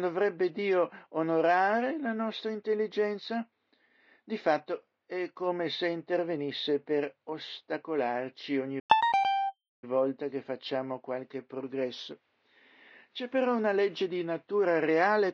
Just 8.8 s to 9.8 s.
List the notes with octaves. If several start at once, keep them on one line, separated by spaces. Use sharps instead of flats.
A5
A#5
G5
G5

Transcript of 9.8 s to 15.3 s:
volta che facciamo qualche progresso. C'è però una legge di natura reale